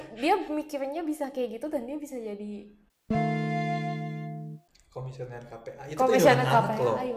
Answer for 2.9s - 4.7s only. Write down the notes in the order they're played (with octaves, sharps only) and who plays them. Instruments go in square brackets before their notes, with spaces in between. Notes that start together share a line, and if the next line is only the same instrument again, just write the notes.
[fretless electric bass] D#3 A3 [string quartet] F4 F5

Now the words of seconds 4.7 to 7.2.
komisioner KPA itu komisioner tuh anak loh